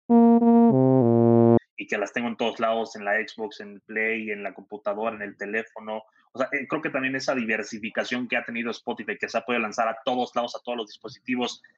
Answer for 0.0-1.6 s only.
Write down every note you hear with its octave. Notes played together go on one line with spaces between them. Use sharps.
A#3
A#3
C3
A#2